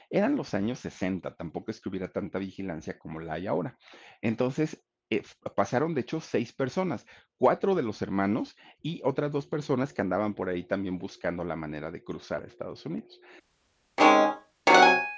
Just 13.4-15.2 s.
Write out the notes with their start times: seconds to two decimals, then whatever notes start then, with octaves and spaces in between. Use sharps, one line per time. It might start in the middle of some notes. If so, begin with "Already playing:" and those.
13.98 C3 D#3 G#3 C#4
14.67 C3 F#3
14.74 F#5
14.82 G#5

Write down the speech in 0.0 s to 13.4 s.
Eran los años 60, tampoco es que hubiera tanta vigilancia como la hay ahora. Entonces, eh, pasaron de hecho seis personas, cuatro de los hermanos y otras dos personas que andaban por ahí también buscando la manera de cruzar a Estados Unidos.